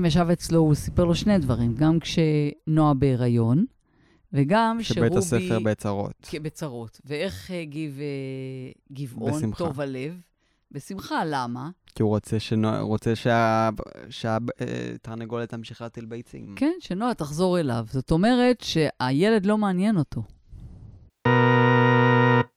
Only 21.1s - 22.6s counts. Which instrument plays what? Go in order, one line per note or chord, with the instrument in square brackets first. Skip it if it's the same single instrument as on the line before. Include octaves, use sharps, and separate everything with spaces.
[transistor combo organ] B2 A#4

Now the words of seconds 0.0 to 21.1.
ישב אצלו, הוא סיפר לו שני דברים, גם כשנועה בהיריון, וגם שרובי... שבית הספר בצרות. בצרות. ואיך הגיב אה, גבעון, בשמחה. טוב הלב? בשמחה, למה? כי הוא רוצה, שנו, רוצה שהתרנגולת תמשיך להטיל ביצים. כן, שנועה תחזור אליו. זאת אומרת שהילד לא מעניין אותו.